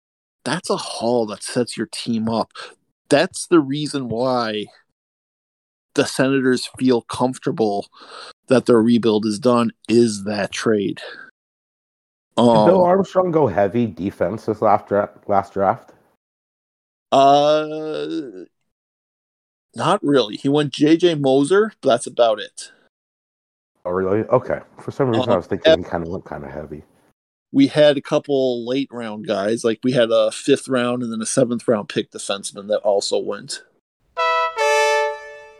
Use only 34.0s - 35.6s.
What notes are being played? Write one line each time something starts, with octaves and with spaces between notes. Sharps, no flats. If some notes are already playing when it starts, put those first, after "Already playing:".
B4 E5
A4 D5